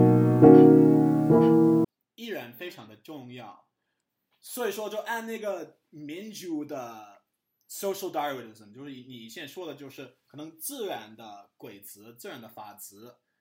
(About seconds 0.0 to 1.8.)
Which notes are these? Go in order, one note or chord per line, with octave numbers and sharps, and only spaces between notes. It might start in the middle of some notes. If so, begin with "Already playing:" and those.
Already playing: B2 F#3 A#3 D#4
D#3 A#3 C#4 F#4
E3 A#3 E4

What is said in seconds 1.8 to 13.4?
依然非常的重要。所以说，就按那个民族的 social Darwinism，就是你你现在说的，就是可能自然的规则、自然的法则，